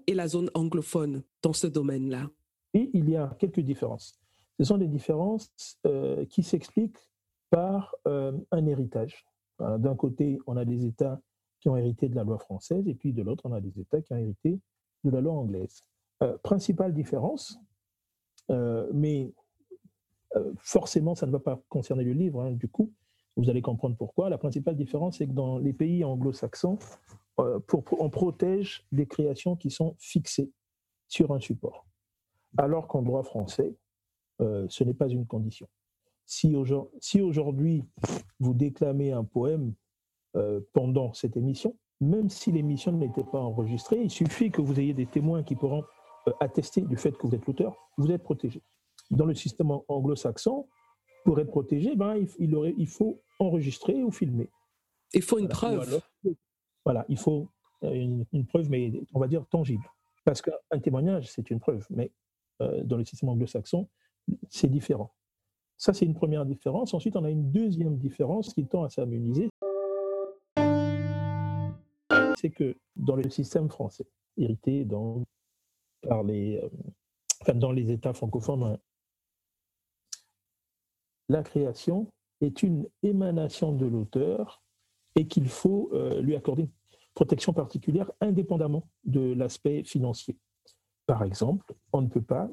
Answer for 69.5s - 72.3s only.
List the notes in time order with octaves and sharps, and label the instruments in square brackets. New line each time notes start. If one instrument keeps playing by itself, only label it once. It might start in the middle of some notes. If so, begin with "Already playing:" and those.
[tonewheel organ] G4 D5
[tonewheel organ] G#2 D#3 [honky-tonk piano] D4
[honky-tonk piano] C4 F6 [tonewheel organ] D4 D#4 A4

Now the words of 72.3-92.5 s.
c'est que dans le système français, hérité dans, par les, euh, dans les États francophones, la création est une émanation de l'auteur et qu'il faut euh, lui accorder une protection particulière indépendamment de l'aspect financier. Par exemple, on ne peut pas